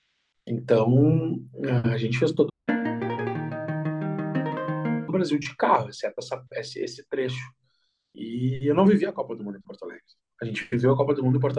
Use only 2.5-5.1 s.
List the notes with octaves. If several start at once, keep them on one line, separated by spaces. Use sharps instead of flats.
A#3 D4
A#2 D#4
A#2 G4
A#4
A#2 G#4
G4
D#3
D#3
D#3
D#3
G3
D#3
D#3 C4
A#4
D#3
C5
D#3
A#3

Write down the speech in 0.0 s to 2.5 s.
Então, a gente fez todo